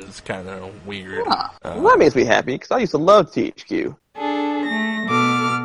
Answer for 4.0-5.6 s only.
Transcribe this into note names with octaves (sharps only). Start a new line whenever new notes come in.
D4 G#4 A4
A3 A#6
B2 A4 D6 F6